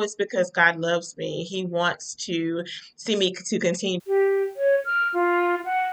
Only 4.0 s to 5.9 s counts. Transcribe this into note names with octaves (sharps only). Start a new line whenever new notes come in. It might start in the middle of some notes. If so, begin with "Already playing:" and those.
G4
C#5
F6
F4
F#5